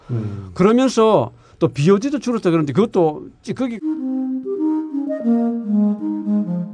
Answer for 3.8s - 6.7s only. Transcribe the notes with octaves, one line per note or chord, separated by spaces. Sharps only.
D#4
C4
G4
D#4
C#4
D#5
A#3
G#3
D#4
G#3
F3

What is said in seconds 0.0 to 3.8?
음. 그러면서 또 BOD도 줄었다 그러는데 그것도 찌꺼기